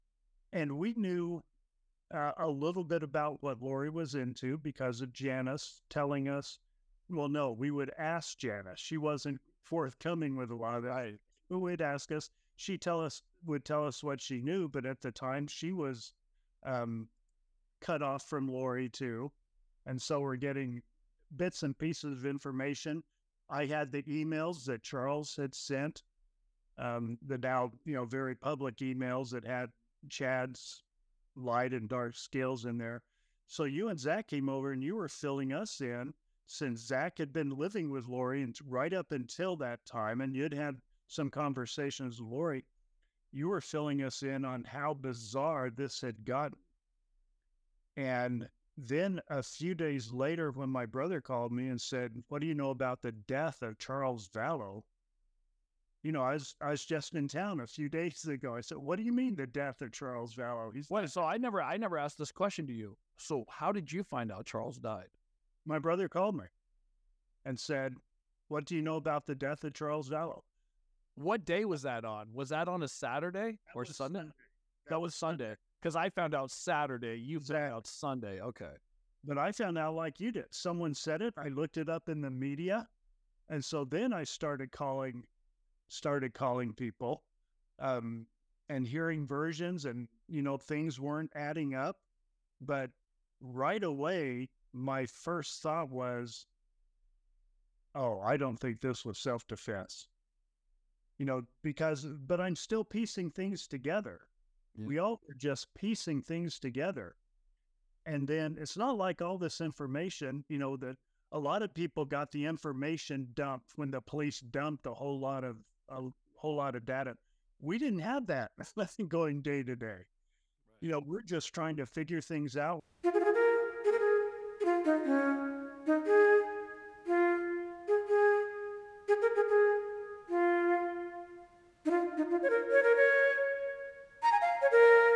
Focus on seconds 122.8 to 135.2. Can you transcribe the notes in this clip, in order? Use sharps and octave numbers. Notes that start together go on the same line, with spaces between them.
F4
G#4
F4
G#4
A#4
G#4
A#4
G#4
G#4
F4
D#4
C#4
D#4
G#4
F4
G#4
G#4
G#4
A#4
G#4
G#4
F4
D#4
F4
D#4
F4
C#5
A#4
C#5
A#4
C#5
A#5
G#5
F5
C#5
A#4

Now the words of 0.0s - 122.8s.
and we knew uh, a little bit about what Lori was into because of Janis telling us. Well, no, we would ask Janis. She wasn't forthcoming with a lot of that. We would ask us. She tell us would tell us what she knew, but at the time she was um, cut off from Lori too, and so we're getting bits and pieces of information. I had the emails that Charles had sent, um, the now you know very public emails that had Chad's light and dark scales in there. So you and Zach came over and you were filling us in since Zach had been living with Lori and right up until that time, and you'd had some conversations with Lori. You were filling us in on how bizarre this had gotten. And then a few days later, when my brother called me and said, What do you know about the death of Charles Vallow? You know, I was I was just in town a few days ago. I said, "What do you mean the death of Charles Vallow?" He's Wait, so I never I never asked this question to you. So how did you find out Charles died? My brother called me and said, "What do you know about the death of Charles Vallow?" What day was that on? Was that on a Saturday that or Sunday? Sunday? That, that was Sunday because I found out Saturday. You exactly. found out Sunday. Okay, but I found out like you did. Someone said it. I looked it up in the media, and so then I started calling started calling people um, and hearing versions, and you know things weren't adding up. But right away, my first thought was, "Oh, I don't think this was self defense." You know, because but I'm still piecing things together. Yeah. We all are just piecing things together. And then it's not like all this information, you know, that a lot of people got the information dumped when the police dumped a whole lot of a whole lot of data. We didn't have that. nothing going day to day. You know, we're just trying to figure things out.